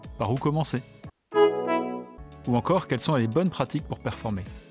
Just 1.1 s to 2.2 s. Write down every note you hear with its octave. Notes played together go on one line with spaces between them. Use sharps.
B1 B2 B3 E4 G#4
E4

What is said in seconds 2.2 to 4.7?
Ou encore, quelles sont les bonnes pratiques pour performer?